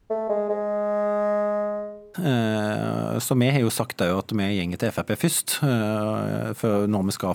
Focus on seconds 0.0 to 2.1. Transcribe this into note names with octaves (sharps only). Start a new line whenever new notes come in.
A3
G#3
G#3